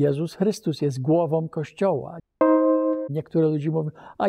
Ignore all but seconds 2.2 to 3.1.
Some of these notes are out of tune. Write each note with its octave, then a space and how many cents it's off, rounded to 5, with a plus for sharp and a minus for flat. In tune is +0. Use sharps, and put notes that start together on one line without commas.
D#4 +25 C5 +0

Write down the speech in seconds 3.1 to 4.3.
Niektóre ludzie mówią, a